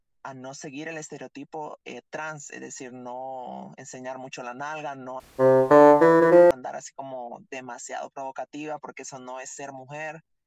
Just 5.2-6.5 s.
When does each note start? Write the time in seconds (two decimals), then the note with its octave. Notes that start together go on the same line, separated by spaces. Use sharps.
5.39 C3
5.70 D3
6.01 E3
6.22 E3
6.32 F3